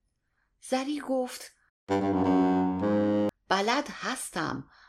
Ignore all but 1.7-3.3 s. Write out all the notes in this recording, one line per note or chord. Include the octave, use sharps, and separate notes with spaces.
G2
G2
F#2
F#2
G#2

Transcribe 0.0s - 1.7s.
زری گفت